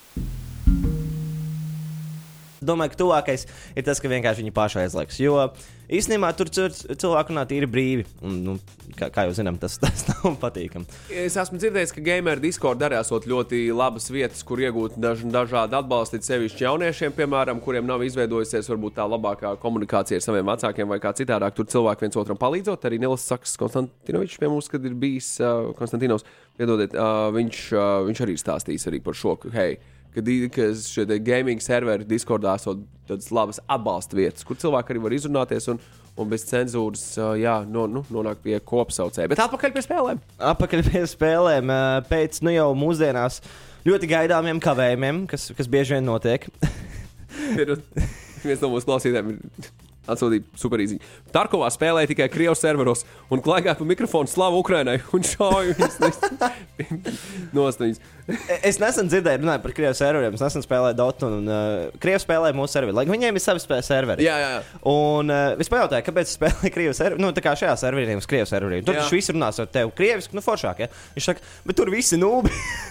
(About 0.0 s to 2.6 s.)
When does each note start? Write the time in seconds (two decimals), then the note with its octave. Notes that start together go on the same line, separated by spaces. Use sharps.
0.17 E1
0.67 F3 C#4
0.84 D#3